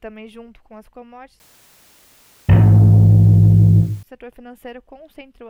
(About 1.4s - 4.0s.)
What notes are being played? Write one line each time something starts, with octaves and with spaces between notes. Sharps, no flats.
A1 G#2 A3